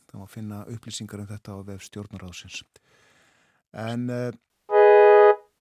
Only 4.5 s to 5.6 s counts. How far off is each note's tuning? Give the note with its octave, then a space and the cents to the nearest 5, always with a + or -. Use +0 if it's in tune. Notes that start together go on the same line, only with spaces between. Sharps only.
G#4 +0 B4 +0 D#5 +0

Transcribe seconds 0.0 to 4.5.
Það má finna upplýsingar um þetta á vef stjórnaráðsins. En uh,